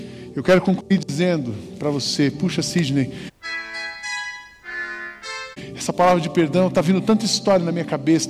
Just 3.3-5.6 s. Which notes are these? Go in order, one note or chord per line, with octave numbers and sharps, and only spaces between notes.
A3 E4 E5 G#5
E5 G#5
G#5 B5
G#3 B3 F4
A4 C5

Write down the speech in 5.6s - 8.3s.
essa palavra de perdão está vindo tanta história na minha cabeça.